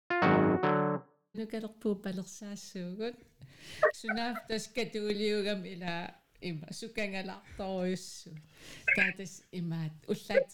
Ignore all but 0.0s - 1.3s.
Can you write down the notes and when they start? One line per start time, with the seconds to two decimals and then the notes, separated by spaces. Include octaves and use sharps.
0.10 F4
0.22 G#1 F#2 D#3 F#3 F#4
0.63 D3 F#3